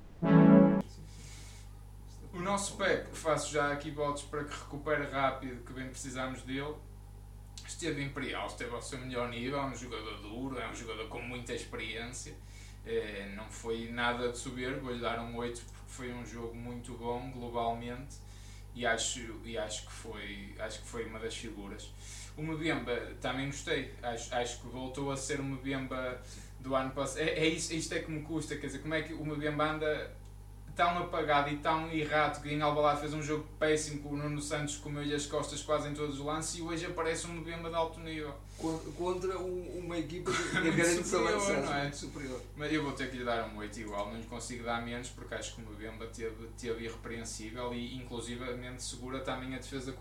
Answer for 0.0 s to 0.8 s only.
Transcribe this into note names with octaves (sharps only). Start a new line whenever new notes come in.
E3 G3 A3 C#4 E4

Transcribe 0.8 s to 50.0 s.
Sim, sim, sim. O nosso Pep, faço já aqui votos para que recupere rápido, que bem precisamos dele. Esteve imperial, esteve ao seu melhor nível, é um jogador duro, é um jogador com muita experiência. É, não foi nada de soberbo, vou-lhe dar um 8 porque foi um jogo muito bom globalmente e acho, e acho, que, foi, acho que foi uma das figuras. O Mbemba também gostei, acho, acho que voltou a ser o Mbemba do ano passado. É, é isto, isto é que me custa, quer dizer, como é que o Mbemba anda tão apagado e tão errado que em Alvalade fez um jogo péssimo com o Nuno Santos comeu-lhe as costas quase em todos os lances e hoje aparece um Mbemba de alto nível. Contra uma equipa de grande superior, não é? superior. Mas eu vou ter que lhe dar um 8 igual, não lhe consigo dar menos porque acho que o Mbemba teve, teve irrepreensível e inclusivamente segura também a defesa com